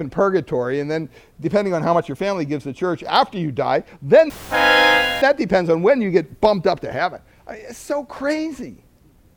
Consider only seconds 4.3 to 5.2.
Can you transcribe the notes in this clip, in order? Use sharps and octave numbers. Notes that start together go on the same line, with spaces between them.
C4 D#4 B4 F5 G#5